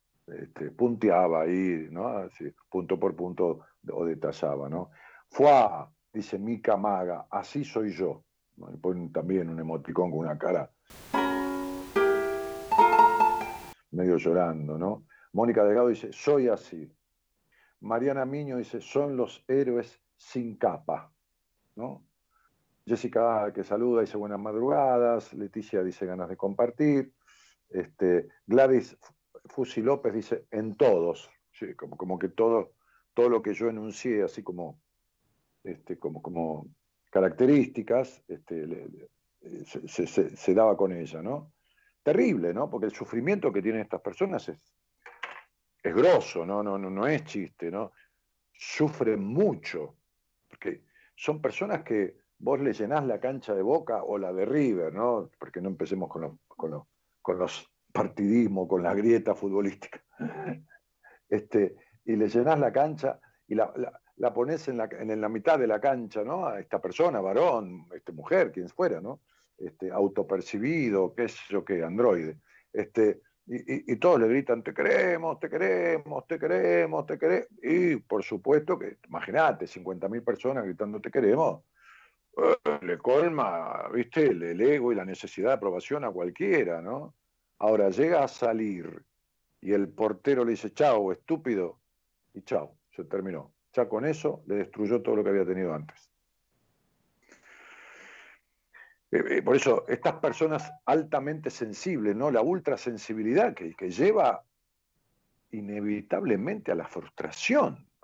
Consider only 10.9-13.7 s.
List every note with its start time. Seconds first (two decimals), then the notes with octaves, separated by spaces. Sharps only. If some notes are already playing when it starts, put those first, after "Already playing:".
11.14 C#4 F#4 A#4 B5
11.96 E4 G4 A#4
12.71 A5
12.78 F4 A4 A#5
12.92 A5
12.99 A#5
13.20 A5
13.41 G5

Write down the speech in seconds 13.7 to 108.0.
medio llorando, ¿no? Mónica Delgado dice, soy así. Mariana Miño dice, son los héroes sin capa, ¿no? Jessica que saluda dice buenas madrugadas, Leticia dice ganas de compartir, este, Gladys Fusi López dice en todos, como, como, que todo, todo lo que yo enuncié así como, este, como, como características, este, se, se, daba con ella, ¿no? Terrible, ¿no? Porque el sufrimiento que tienen estas personas es, es grosso, ¿no? No, no, no es chiste, ¿no? Sufren mucho, porque son personas que vos le llenás la cancha de Boca o la de River, ¿no? Porque no empecemos con los, con los, con los partidismos, con la grieta futbolística. Este, y le llenás la cancha y la, la, pones en la, en la mitad de la cancha, ¿no? A esta persona, varón, este, mujer, quien fuera, ¿no? Este, autopercibido, qué sé yo qué, androide. Este, y, y, todos le gritan, te queremos, te queremos, te queremos, te queremos. Y por supuesto que, imagínate, 50.000 personas gritando te queremos, eh, le colma, viste, el, ego y la necesidad de aprobación a cualquiera, ¿no? Ahora llega a salir y el portero le dice, chao, estúpido, y chao, se terminó. Ya con eso le destruyó todo lo que había tenido antes. Eh, eh, por eso, estas personas altamente sensibles, ¿no? La ultrasensibilidad que, que lleva inevitablemente a la frustración,